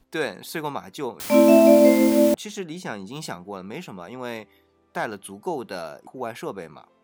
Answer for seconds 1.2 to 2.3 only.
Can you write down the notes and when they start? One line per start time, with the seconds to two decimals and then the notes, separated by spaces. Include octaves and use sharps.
1.30 A3 C4 E4 D5
1.48 E5
1.67 D5
1.85 C5
2.12 D5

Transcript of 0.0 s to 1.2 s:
对，睡过马厩。